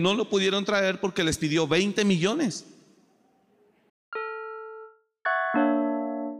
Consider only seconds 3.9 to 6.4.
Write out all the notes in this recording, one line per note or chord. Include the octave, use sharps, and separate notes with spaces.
A4 F6
E5 F#5 C#6 F#6 G#6 A6
A#3 D4 C#5 E5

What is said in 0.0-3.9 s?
no lo pudieron traer porque les pidió 20 millones.